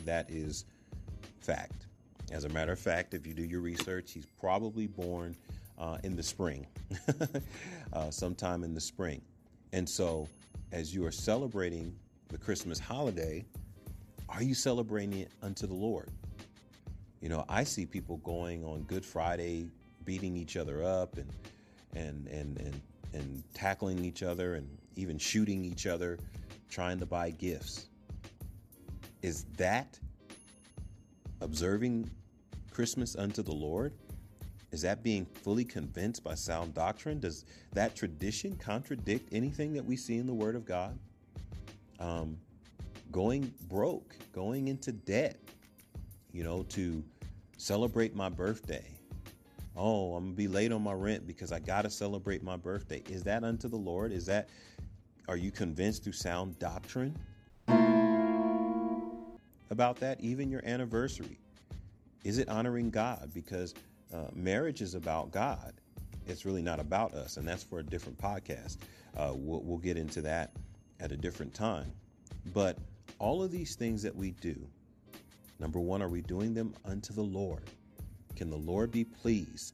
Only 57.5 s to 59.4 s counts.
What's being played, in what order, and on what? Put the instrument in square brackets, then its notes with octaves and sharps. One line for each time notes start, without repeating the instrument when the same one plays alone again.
[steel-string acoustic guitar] A3 A#3 E4 F4 A#4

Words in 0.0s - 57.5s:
That is fact. As a matter of fact, if you do your research, he's probably born uh, in the spring, uh, sometime in the spring. And so, as you are celebrating the Christmas holiday, are you celebrating it unto the Lord? You know, I see people going on Good Friday, beating each other up and and and and and tackling each other and even shooting each other, trying to buy gifts. Is that observing Christmas unto the Lord? Is that being fully convinced by sound doctrine? Does that tradition contradict anything that we see in the Word of God? Um, going broke, going into debt, you know, to celebrate my birthday. Oh, I'm gonna be late on my rent because I gotta celebrate my birthday. Is that unto the Lord? Is that, are you convinced through sound doctrine